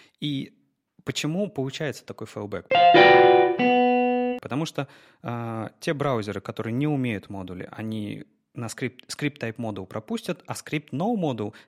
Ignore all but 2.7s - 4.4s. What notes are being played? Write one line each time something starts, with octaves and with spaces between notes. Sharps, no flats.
C5 F5
F4 F#4 B4 D5 E5 G5
B3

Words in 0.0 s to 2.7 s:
И Почему получается такой fallback?